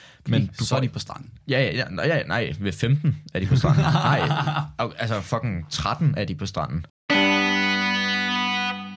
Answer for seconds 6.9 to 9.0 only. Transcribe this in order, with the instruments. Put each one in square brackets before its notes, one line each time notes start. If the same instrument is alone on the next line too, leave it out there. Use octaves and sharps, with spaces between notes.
[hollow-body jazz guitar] G2 D4 [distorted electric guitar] B3